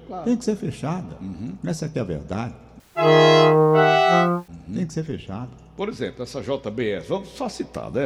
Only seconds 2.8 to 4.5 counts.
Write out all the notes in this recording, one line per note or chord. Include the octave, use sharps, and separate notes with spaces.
D#3 F4 G#4 E5
G4 E5 F#5
F3